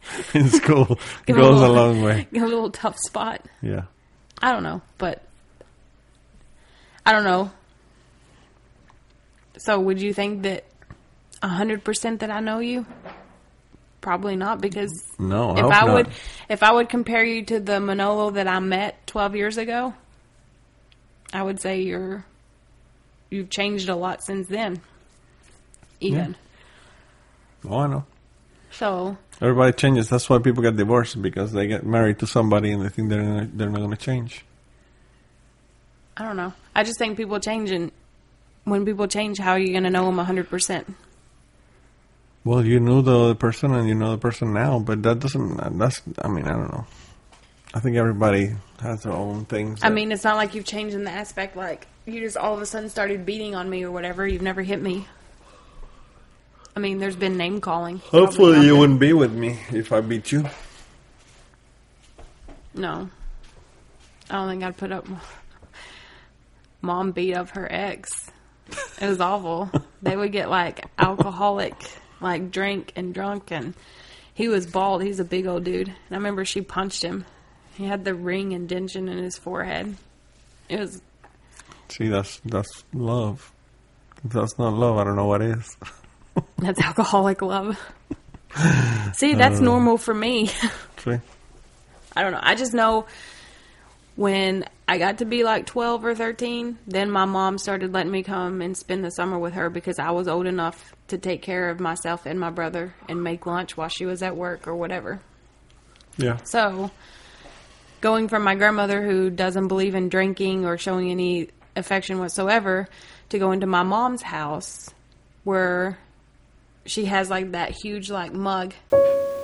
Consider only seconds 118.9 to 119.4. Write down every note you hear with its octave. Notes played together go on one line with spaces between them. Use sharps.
C#5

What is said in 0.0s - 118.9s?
in school Give goes a little- long way. A little tough spot. Yeah. I don't know, but I don't know. So, would you think that a hundred percent that I know you? Probably not, because No, I if I not. would, if I would compare you to the Manolo that I met twelve years ago, I would say you're you've changed a lot since then. Even Oh, I know. so, Everybody changes. That's why people get divorced because they get married to somebody and they think they're gonna, they're not going to change. I don't know. I just think people change, and when people change, how are you going to know them a hundred percent? Well, you knew the other person and you know the person now, but that doesn't. That's. I mean, I don't know. I think everybody has their own things. I mean, it's not like you've changed in the aspect like you just all of a sudden started beating on me or whatever. You've never hit me. I mean, there's been name calling. hopefully you wouldn't be with me if I beat you. No, I don't think I'd put up. Mom beat up her ex. It was awful. they would get like alcoholic, like drink and drunk, and he was bald. He's a big old dude. And I remember she punched him. He had the ring indention in his forehead. It was See, that's that's love. If that's not love, I don't know what is. That's alcoholic love. See, that's uh. normal for me. See, I don't know. I just know when I got to be like 12 or 13, then my mom started letting me come and spend the summer with her because I was old enough to take care of myself and my brother and make lunch while she was at work or whatever. Yeah. So, going from my grandmother who doesn't believe in drinking or showing any affection whatsoever to going to my mom's house where she has like that huge like mug